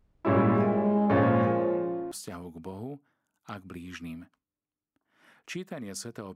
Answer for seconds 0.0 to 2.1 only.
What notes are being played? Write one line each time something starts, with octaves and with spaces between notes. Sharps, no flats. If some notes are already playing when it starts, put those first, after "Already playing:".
A#2 G3 G#3 C#4 E4
G#3
G#3
A#2 F3 G#3 C#4 F4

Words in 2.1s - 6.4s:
vzťahu k Bohu a k blížnym. Čítanie svätého